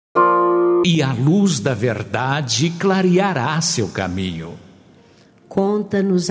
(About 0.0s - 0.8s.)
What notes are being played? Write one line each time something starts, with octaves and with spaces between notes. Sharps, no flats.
F3 A#3 F4 D5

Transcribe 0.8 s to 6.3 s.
e a luz da verdade clareará seu caminho. Conta-nos